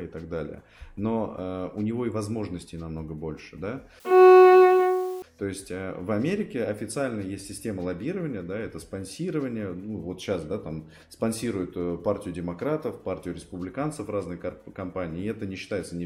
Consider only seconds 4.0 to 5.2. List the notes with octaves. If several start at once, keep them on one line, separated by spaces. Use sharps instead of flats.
F#4